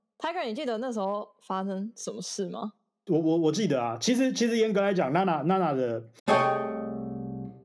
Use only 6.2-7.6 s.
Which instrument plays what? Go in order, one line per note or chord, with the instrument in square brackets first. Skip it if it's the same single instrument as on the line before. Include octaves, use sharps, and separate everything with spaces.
[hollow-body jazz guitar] C2 A3 G#4 C#5 D#5 G5